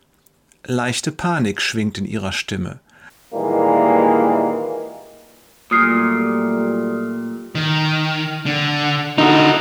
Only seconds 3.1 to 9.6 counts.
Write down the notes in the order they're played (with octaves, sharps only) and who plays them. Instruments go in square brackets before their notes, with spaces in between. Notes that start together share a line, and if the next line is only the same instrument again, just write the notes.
[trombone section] A#2 D#3 E3 G3 G#3 A#3
[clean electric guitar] A#2 [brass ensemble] F#3 G3 A3 [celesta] D#6 F6 C7
[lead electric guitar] D#3
D3
[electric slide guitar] D3 D#4 [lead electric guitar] E4 F#4